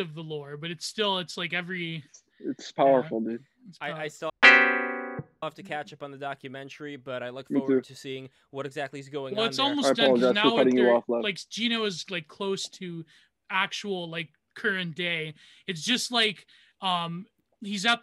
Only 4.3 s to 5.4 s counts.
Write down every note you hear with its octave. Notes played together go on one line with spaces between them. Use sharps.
B3 C#4 F#4 G4 C5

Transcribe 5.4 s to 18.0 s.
have to catch up on the documentary, but I look Me forward too. to seeing what exactly is going Well, on it's there. almost I done 'cause apologize for now cutting you off, like Geno is like close to actual like current day. It's just like um he's at